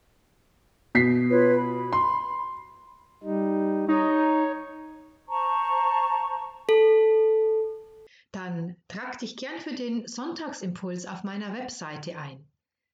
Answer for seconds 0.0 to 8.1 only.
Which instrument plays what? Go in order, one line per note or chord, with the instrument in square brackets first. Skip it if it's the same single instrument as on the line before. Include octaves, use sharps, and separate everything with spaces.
[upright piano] B2 B6 C7
[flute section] F4 B4 C#5
B5
[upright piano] C6
[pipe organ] G3 D#4
[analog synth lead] D#4 [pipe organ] C#5
[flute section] C5 A5 A#5 C#6
[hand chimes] A4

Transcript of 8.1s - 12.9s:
dann trag dich gern für den Sonntagsimpuls auf meiner Webseite ein.